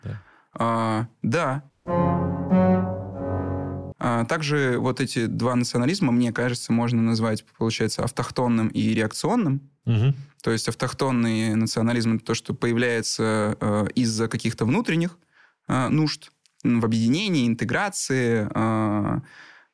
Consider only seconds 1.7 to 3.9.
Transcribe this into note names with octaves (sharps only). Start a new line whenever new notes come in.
F#1 F2 C#3 F3
A1 G2 F#3
G1 F#2 C#3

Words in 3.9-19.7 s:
а, также вот эти два национализма, мне кажется, можно назвать, получается, автохтонным и реакционным. Угу. То есть автохтонный национализм это то, что появляется э, из-за каких-то внутренних э, нужд в объединении, интеграции, э,